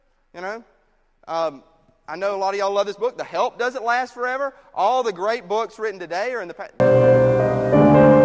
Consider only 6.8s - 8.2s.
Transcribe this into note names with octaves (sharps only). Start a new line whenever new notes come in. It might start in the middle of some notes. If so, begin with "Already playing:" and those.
Already playing: C2 B2 G3 D4 C5 D5
C5
D#5
D2 D3 G#3 D4 D5
C5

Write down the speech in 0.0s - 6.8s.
You know? Um, I know a lot of y'all love this book. The Help doesn't last forever. All the great books written today are in the past.